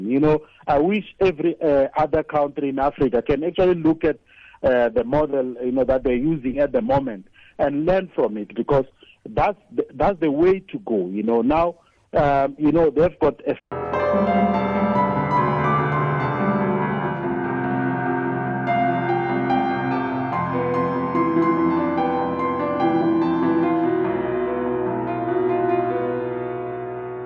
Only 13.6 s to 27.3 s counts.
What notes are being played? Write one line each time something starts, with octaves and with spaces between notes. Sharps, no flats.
E1
E1 C5
D5
G3
F5
G3
E1 A5
G3
D3 B5
D3
B5
D2 C6
D2
D6
D3
C6
E1
D3 A5
G3
D2
D2
F3
C2
C3
C2
F3
C3
F3
C2
C2 F5
F3
F3 G5
C2
C2 G5
C3
C3 A5
C3
F2 C6
B3
F2 C6
F2
E3 C6
E3
C6
F2
A5
D4
B3 G5
F2
B3 C6
D4
E3 G5
E3
F2 A5
E3
F4 C6
B2
B1
B2
B3
B2
B1
F4
B2
F4
F4
B3